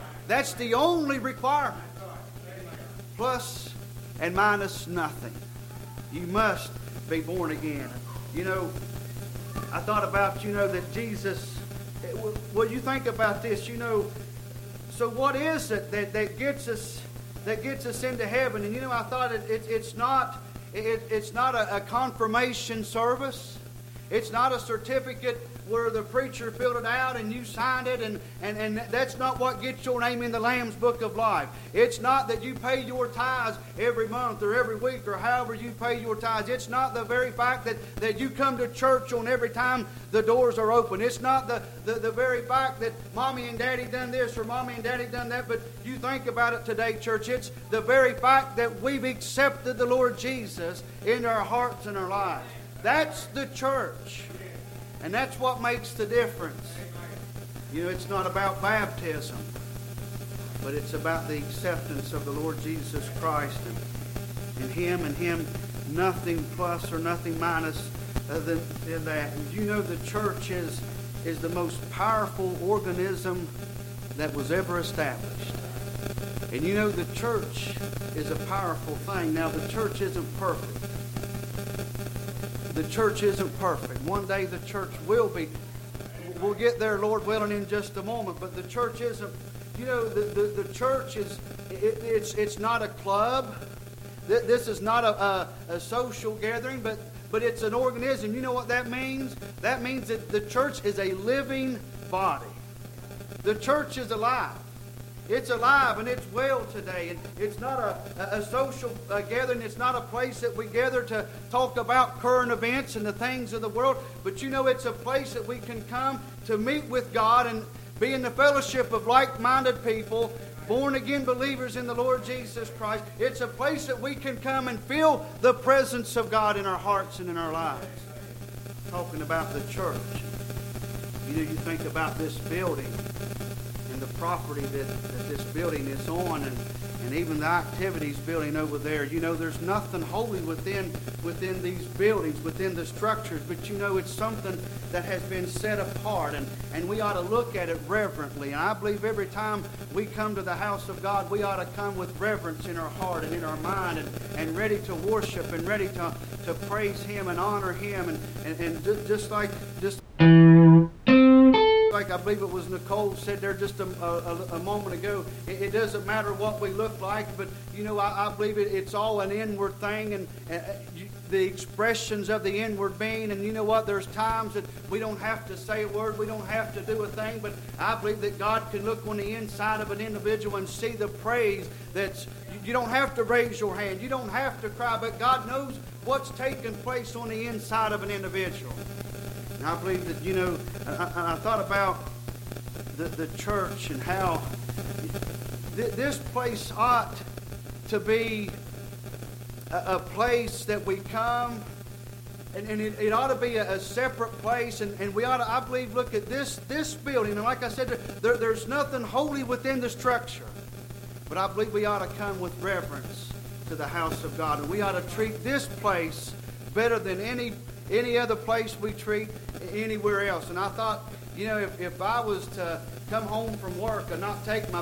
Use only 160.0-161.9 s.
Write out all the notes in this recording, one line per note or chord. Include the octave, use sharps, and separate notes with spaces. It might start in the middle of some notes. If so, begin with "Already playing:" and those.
E3
C4
A4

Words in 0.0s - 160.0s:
That's the only requirement. Plus and minus nothing. You must be born again. You know, I thought about, you know, that Jesus, eh, well, you think about this, you know, so what is it that, that gets us that gets us into heaven. And you know, I thought it, it it's not it, it's not a, a confirmation service. It's not a certificate where the preacher filled it out and you signed it, and, and, and that's not what gets your name in the Lamb's Book of Life. It's not that you pay your tithes every month or every week or however you pay your tithes. It's not the very fact that, that you come to church on every time the doors are open. It's not the, the, the very fact that mommy and daddy done this or mommy and daddy done that, but you think about it today, church. It's the very fact that we've accepted the Lord Jesus in our hearts and our lives. That's the church. And that's what makes the difference. You know, it's not about baptism, but it's about the acceptance of the Lord Jesus Christ and, and Him and Him, nothing plus or nothing minus than, than that. And you know, the church is, is the most powerful organism that was ever established. And you know, the church is a powerful thing. Now, the church isn't perfect the church isn't perfect. One day the church will be. We'll get there, Lord willing, in just a moment. But the church isn't. You know, the, the, the church is. It, it's it's not a club. This is not a, a, a social gathering, but but it's an organism. You know what that means? That means that the church is a living body. The church is alive. It's alive and it's well today. And it's not a, a social uh, gathering. It's not a place that we gather to talk about current events and the things of the world. But you know, it's a place that we can come to meet with God and be in the fellowship of like minded people, born again believers in the Lord Jesus Christ. It's a place that we can come and feel the presence of God in our hearts and in our lives. Talking about the church. You know, you think about this building the property that, that this building is on and, and even the activities building over there. You know, there's nothing holy within within these buildings, within the structures, but you know it's something that has been set apart and, and we ought to look at it reverently. And I believe every time we come to the house of God, we ought to come with reverence in our heart and in our mind and, and ready to worship and ready to, to praise Him and honor Him and, and, and just like just